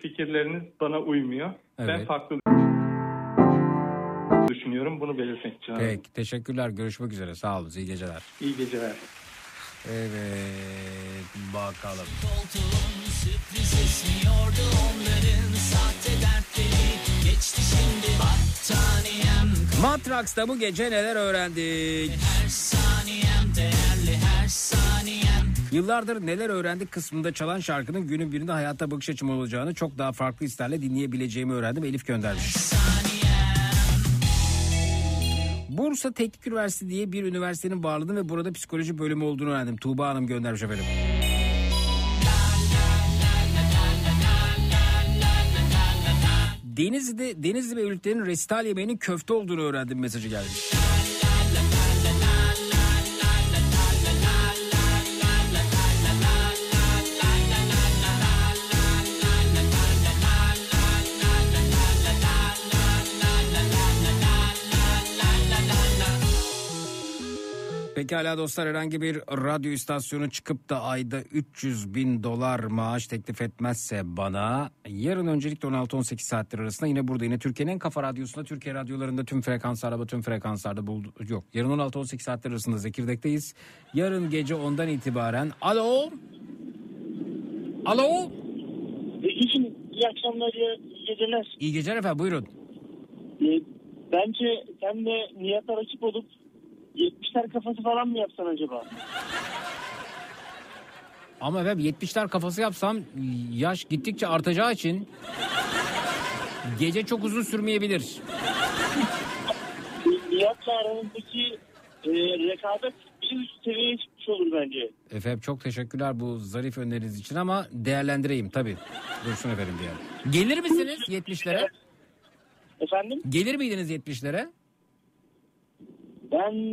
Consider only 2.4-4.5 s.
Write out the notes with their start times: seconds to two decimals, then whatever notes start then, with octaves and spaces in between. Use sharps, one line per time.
2.46 C3 E3 A3
3.38 D3 F3 C4 G4
4.30 E3 A3 E4 G4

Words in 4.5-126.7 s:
düşünüyorum. Bunu belirtmek için aradım. Peki teşekkürler görüşmek üzere sağ olun iyi geceler. İyi geceler. Evet bakalım. Koltuğun sürpriz esmiyordu onların sahte dertleri Geçti şimdi battaniyem Matraks'ta bu gece neler öğrendik? Her saniyem değerli her saniyem Yıllardır neler öğrendik kısmında çalan şarkının günün birinde hayata bakış açım olacağını çok daha farklı hislerle dinleyebileceğimi öğrendim. Elif göndermiş. Bursa Teknik Üniversitesi diye bir üniversitenin varlığını ve burada psikoloji bölümü olduğunu öğrendim. Tuğba Hanım göndermiş efendim. Denizli'de Denizli ve Ülklerin restal yemeğinin köfte olduğunu öğrendim mesajı gelmiş. Pekala dostlar herhangi bir radyo istasyonu çıkıp da ayda 300 bin dolar maaş teklif etmezse bana yarın öncelikle 16-18 saatler arasında yine burada yine Türkiye'nin en kafa radyosunda Türkiye radyolarında tüm frekanslarda tüm frekanslarda buldu yok yarın 16-18 saatler arasında Zekirdek'teyiz. Yarın gece 10'dan itibaren alo alo İyi, iyi akşamlar, iyi geceler. iyi geceler efendim buyurun. Ee, bence sen de Nihat'a rakip olup 70'ler kafası falan mı yapsan acaba? Ama efendim 70'ler kafası yapsam yaş gittikçe artacağı için gece çok uzun sürmeyebilir. Nihat'la aranızdaki e, rekabet bir üst seviyeye çıkmış olur bence. Efendim çok teşekkürler bu zarif öneriniz için ama değerlendireyim tabii. Dursun efendim diye. Gelir misiniz 70'lere? Efendim? Gelir miydiniz 70'lere? Ben